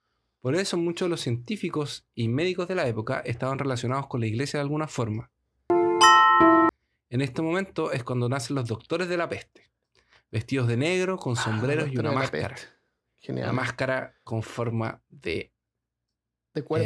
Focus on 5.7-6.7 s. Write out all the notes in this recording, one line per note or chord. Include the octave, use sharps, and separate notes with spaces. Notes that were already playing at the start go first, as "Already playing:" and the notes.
Already playing: F4 A4
A5 C6 E6 A#6
E4